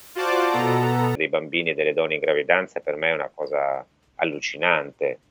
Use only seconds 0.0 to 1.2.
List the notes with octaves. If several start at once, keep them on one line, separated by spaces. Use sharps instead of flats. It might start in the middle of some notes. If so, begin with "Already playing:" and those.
F4 F#4 C5 D5 A5 D6
B2 B3 A4 A#5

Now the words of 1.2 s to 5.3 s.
dei bambini e delle donne in gravidanza per me è una cosa allucinante,